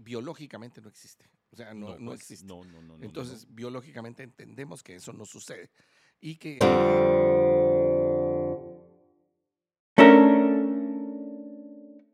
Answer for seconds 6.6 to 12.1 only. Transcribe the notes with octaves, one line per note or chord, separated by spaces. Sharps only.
F2 D3 G3 C4
A3 C#4 D4 A4 A#4